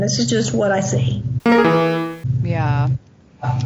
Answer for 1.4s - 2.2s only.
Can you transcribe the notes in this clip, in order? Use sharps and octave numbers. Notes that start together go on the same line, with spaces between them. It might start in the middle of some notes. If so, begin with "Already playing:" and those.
A#3
A#4
G#4
E3